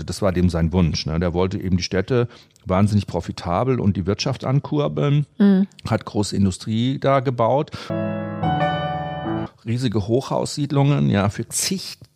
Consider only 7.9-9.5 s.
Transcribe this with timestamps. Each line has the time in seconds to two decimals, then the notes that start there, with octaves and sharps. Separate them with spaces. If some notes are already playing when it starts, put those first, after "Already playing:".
Already playing: G#2 E3 C#5 E5
8.42 E2 D3 F#5
8.60 D5 F#5
9.24 A2 E3